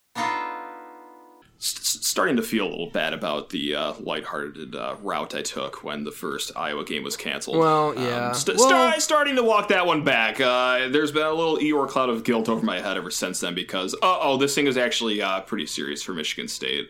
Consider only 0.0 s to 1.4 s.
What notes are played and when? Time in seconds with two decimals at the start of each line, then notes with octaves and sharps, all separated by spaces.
0.15 B3 D4 D#4 F4 A4 B4